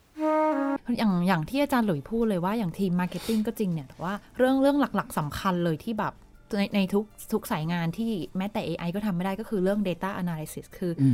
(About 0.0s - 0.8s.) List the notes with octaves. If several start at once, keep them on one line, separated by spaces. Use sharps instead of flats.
D#4
C#4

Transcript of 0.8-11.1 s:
อย่างอย่างที่อาจารย์หลุยพูดเลยว่าอย่างทีม marketing ก็จริงเนี่ยแต่ว่าเรื่องเรื่องหลักๆสำคัญเลยที่แบบ ในในทุกทุกสายงานที่แม้แต่ AI ก็ทำไม่ได้ก็คือเรื่อง data analysis คือ